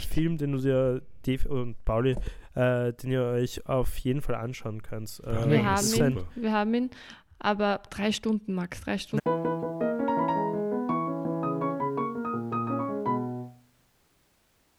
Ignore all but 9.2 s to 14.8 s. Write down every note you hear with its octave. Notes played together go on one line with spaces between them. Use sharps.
E3 B4
E3 B4
E3 B4
A#3 D#5
C#4
A#5
E3 B5
A#5
G#3
G#3
B3
E3 C#6
C#4
E3
C#3 D#6
C#4 C#6
C#3 B5
A#3 C#6
A#3
D#6
A#2
A#2 D#6
C#4 D#6
C#6
G#3
B2 B5